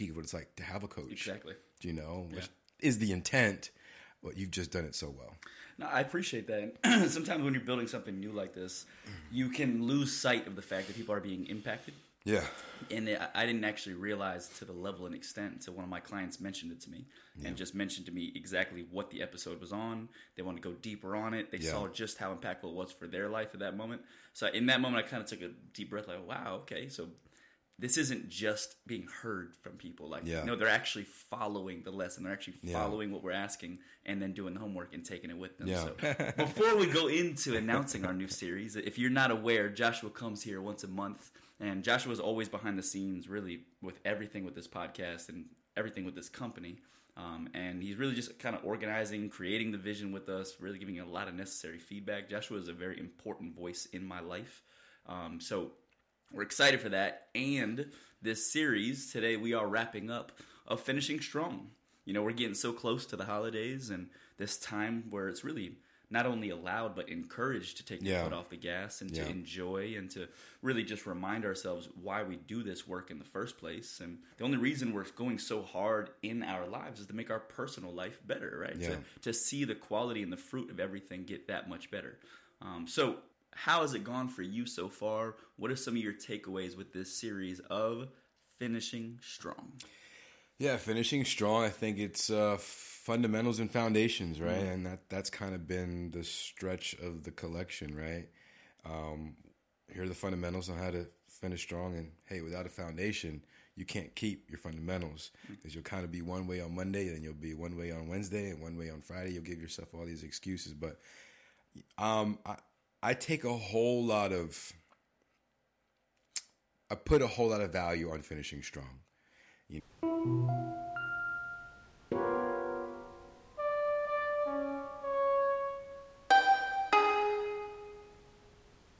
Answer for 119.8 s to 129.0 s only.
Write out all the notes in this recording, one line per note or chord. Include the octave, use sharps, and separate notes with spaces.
E4
B2
F5
F6
B3 F4 G4 A#4 B4 C#5
D5
D5
C#4
C#5
G5
G#4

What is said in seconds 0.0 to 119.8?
peek of what it's like to have a coach. Exactly. Do you know, which is the intent, but you've just done it so well. No, I appreciate that. Sometimes when you're building something new like this, you can lose sight of the fact that people are being impacted. Yeah. and I- I didn't actually realize to the level and extent until one of my clients mentioned it to me and just mentioned to me exactly what the episode was on. They wanted to go deeper on it. They Yeah. saw just how impactful it was for their life at that moment. So in that moment, I kind of took a deep breath, like, "Wow, okay, so." This isn't just being heard from people. Like, Yeah. no, they're actually following the lesson. They're actually Yeah. following what we're asking and then doing the homework and taking it with them. Yeah. So before we go into announcing our new series, if you're not aware, Joshua comes here once a month, and Joshua's always behind the scenes, really with everything with this podcast and everything with this company. Um, and he's really just kind of organizing, creating the vision with us, really giving a lot of necessary feedback. Joshua is a very important voice in my life. Um, so we're excited for that. And this series, today we are wrapping up of finishing strong. You know, we're getting so close to the holidays and this time where it's really not only allowed but encouraged to take the Yeah. foot off the gas and Yeah. to enjoy and to really just remind ourselves why we do this work in the first place. And the only reason we're going so hard in our lives is to make our personal life better, right? Yeah. To, to see the quality and the fruit of everything get that much better. Um, so, how has it gone for you so far? What are some of your takeaways with this series of finishing strong? Yeah, finishing strong. I think it's uh, fundamentals and foundations, right? And that that's kind of been the stretch of the collection, right? Um, here are the fundamentals on how to finish strong, and hey, without a foundation, you can't keep your fundamentals because you'll kind of be one way on Monday, then you'll be one way on Wednesday, and one way on Friday. You'll give yourself all these excuses, but um, I I take a whole lot of I put a whole lot of value on finishing strong. You